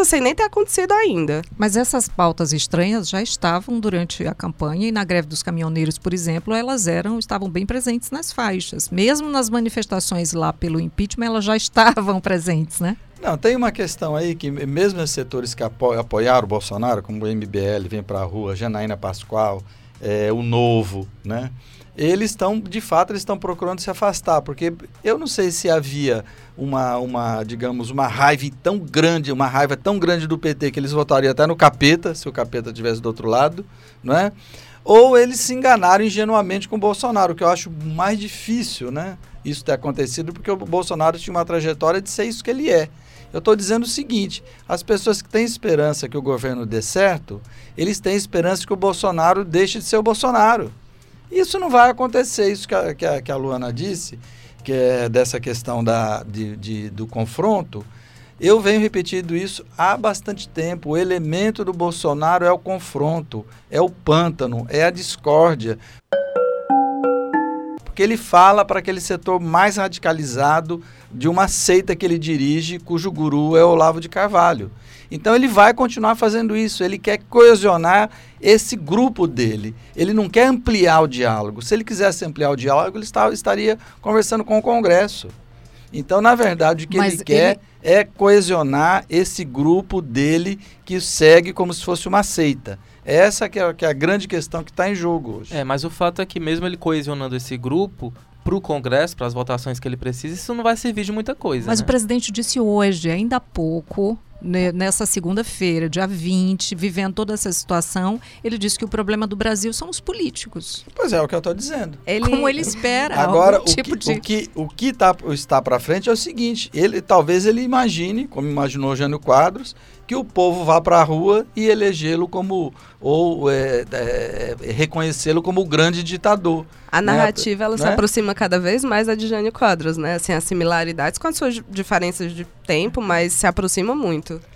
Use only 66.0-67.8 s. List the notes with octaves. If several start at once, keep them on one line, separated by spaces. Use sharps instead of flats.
C#5
B4
C#4
B4
D#4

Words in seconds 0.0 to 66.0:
sem nem ter acontecido ainda. Mas essas pautas estranhas já estavam durante a campanha e na greve dos caminhoneiros, por exemplo, elas eram estavam bem presentes nas faixas. Mesmo nas manifestações lá pelo impeachment, elas já estavam presentes, né? Não, tem uma questão aí que mesmo os setores que apo apoiaram o Bolsonaro, como o MBL, Vem para a Rua, Janaína Pascoal, é, o Novo, né? Eles estão, de fato, eles estão procurando se afastar, porque eu não sei se havia uma, uma, digamos, uma raiva tão grande, uma raiva tão grande do PT que eles votariam até no capeta, se o capeta estivesse do outro lado, não é? Ou eles se enganaram ingenuamente com o Bolsonaro, que eu acho mais difícil, né? Isso ter acontecido, porque o Bolsonaro tinha uma trajetória de ser isso que ele é. Eu estou dizendo o seguinte: as pessoas que têm esperança que o governo dê certo, eles têm esperança que o Bolsonaro deixe de ser o Bolsonaro. Isso não vai acontecer, isso que a, que a, que a Luana disse, que é dessa questão da, de, de, do confronto. Eu venho repetindo isso há bastante tempo. O elemento do Bolsonaro é o confronto, é o pântano, é a discórdia,